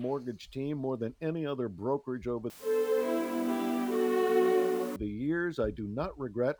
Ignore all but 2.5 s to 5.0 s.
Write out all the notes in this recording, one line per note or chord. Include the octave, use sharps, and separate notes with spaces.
G3 B3 D4 A4 C5
E4
E4 G4
F#4 A4
F#3 B3 D4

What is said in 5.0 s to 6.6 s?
the years. I do not regret